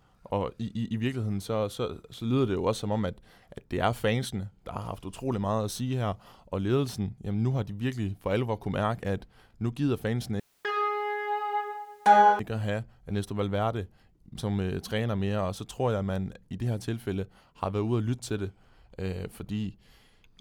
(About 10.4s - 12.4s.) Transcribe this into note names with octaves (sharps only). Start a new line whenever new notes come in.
G#4
G#3 B4 G#5